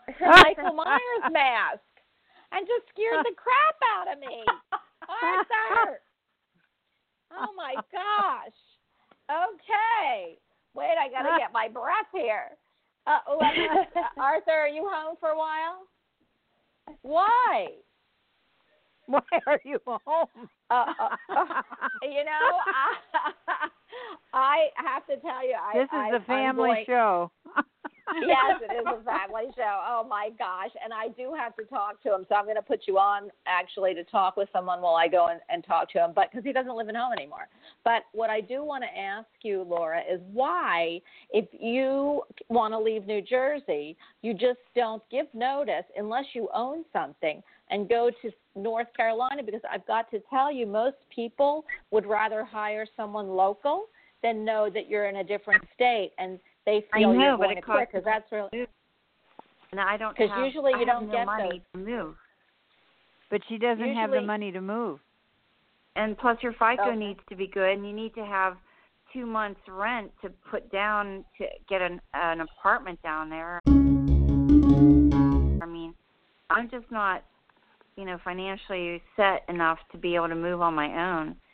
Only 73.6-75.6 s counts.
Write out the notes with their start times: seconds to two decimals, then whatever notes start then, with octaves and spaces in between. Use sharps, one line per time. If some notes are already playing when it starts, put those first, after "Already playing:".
73.66 C#2 C#4
73.87 C#3
74.08 C#2
74.29 C#3
74.49 C#2 D4
74.63 C#4
74.69 C#3
74.77 D4
74.90 C#2
75.11 C#3
75.32 C#2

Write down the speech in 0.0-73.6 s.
Michael Myers mask, and just scared the crap out of me. Arthur! Oh my gosh! Okay, wait, I gotta get my breath here. Uh, let me, Arthur, are you home for a while? Why? Why are you home? Uh, uh, you know, I, I have to tell you, I, this is I, a family going- show. yes, it is a family show. Oh my gosh! And I do have to talk to him, so I'm going to put you on actually to talk with someone while I go and, and talk to him. But because he doesn't live at home anymore. But what I do want to ask you, Laura, is why, if you want to leave New Jersey, you just don't give notice unless you own something and go to North Carolina. Because I've got to tell you, most people would rather hire someone local than know that you're in a different state and they I know, you're but it to quit costs because that's really And I don't 'Cause have. usually you have don't no get money to move. but she doesn't have the money to move. and plus your FICO Okay. needs to be good, and you need to have two months rent to put down to get an an apartment down there.